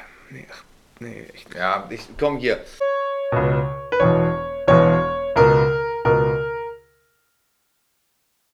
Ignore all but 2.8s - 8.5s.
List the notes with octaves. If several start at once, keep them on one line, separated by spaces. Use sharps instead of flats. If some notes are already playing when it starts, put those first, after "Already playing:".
Already playing: C#5
C#2 B2
B4
E1 E2 B2 C#5
E1 E2 B2 C#5
C#2 B2 A#4
C#2 B2 A#4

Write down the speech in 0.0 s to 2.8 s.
Nee, ach, nee, echt. Ja, ich komm hier.